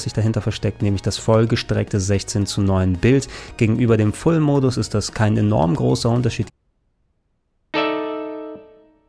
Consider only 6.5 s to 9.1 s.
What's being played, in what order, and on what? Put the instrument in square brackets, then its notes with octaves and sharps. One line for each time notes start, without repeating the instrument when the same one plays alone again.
[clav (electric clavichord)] D#4 A4 D5 E5